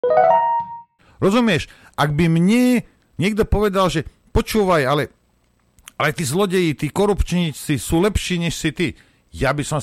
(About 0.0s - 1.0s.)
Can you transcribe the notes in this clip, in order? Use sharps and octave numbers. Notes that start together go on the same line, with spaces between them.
B4
D#5
F#5
E5
A#5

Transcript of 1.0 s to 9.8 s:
Rozumieš? Ak by mne niekto povedal, že počúvaj, ale ale tí zlodeji, tí korupčníci sú lepší než si ty. Ja by som